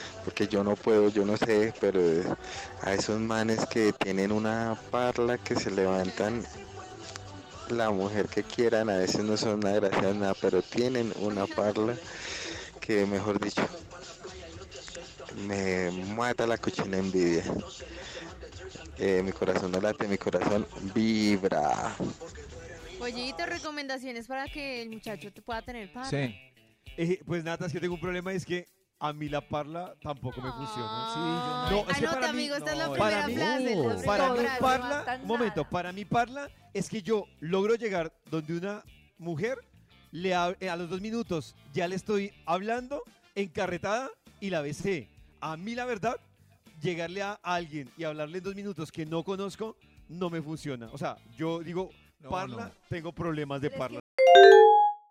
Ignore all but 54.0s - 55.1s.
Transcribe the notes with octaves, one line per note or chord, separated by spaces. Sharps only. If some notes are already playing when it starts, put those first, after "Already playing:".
C5
F5
G4
A4
G#5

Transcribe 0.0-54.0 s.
porque yo no puedo, yo no sé, pero a esos manes que tienen una parla que se levantan la mujer que quieran, a veces no son nada gracias nada, pero tienen una parla que, mejor dicho, me mata la cochina envidia. Eh, mi corazón no late, mi corazón vibra. Pollito, recomendaciones para que el muchacho te pueda tener paz. Sí. Eh, pues nada, es que tengo un problema, es que a mí la parla tampoco me funciona. Ay, No, es que anota, para mí- amigo, esta es la no, primera para mí- frase. la primera Para mí frase. parla, momento, para mí parla es que yo logro llegar donde una mujer le hab- eh, a los dos minutos ya le estoy hablando encarretada y la besé. A mí la verdad, llegarle a alguien y hablarle en dos minutos que no conozco no me funciona. O sea, yo digo No, parla, no. tengo problemas de Es que parla.